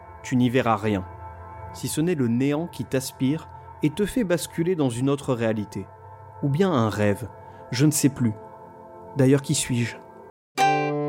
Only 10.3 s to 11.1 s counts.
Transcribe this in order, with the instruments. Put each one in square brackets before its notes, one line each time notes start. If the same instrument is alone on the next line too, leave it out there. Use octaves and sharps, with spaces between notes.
[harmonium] D3 [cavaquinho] G4 C5 G5